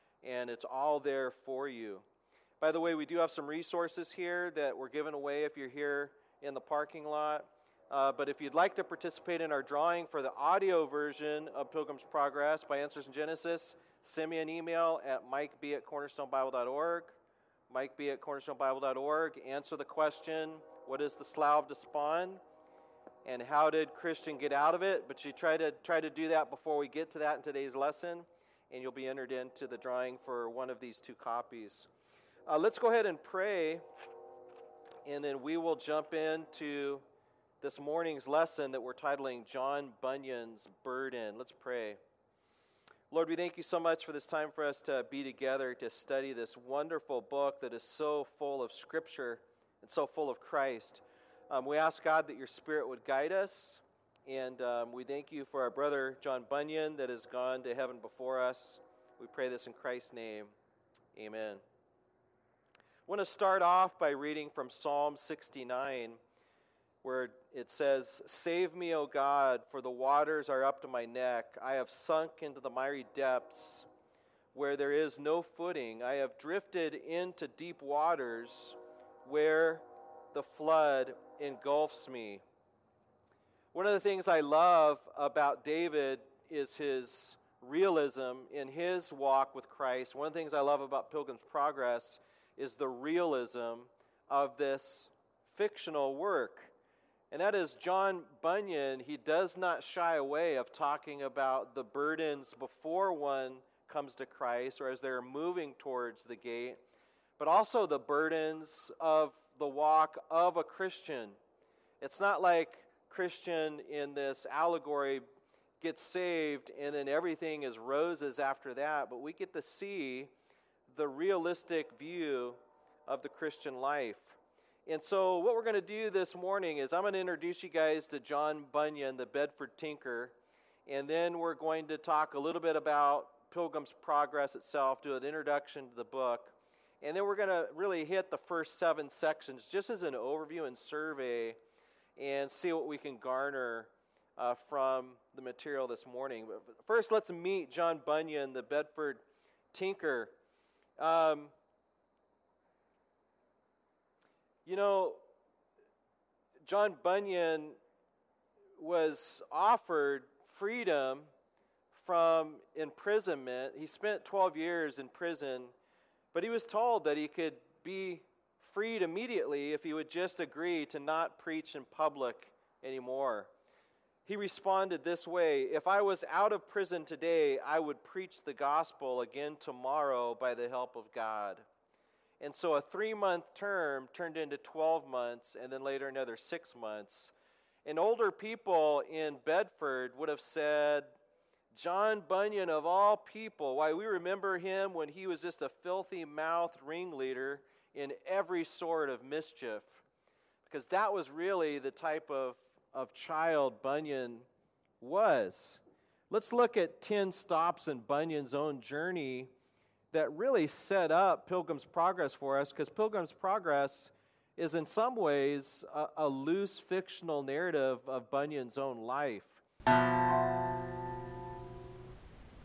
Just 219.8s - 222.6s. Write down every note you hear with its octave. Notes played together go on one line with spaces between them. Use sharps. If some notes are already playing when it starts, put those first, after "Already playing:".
B2 F3 E5 A5
E5 F#5 C6